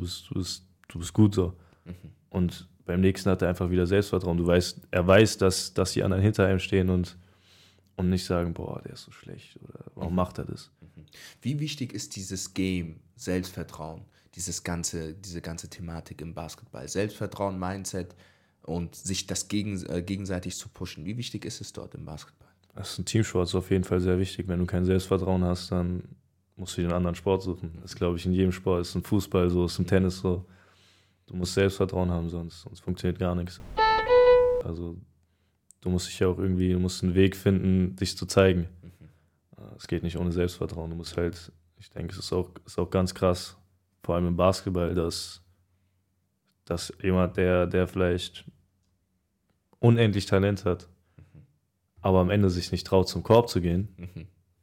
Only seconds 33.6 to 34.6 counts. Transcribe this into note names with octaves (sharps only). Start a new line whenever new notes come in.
A4
B4